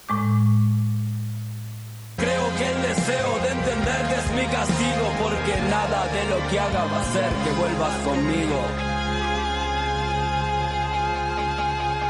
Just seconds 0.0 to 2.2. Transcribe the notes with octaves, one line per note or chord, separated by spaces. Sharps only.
A2 G#3 D6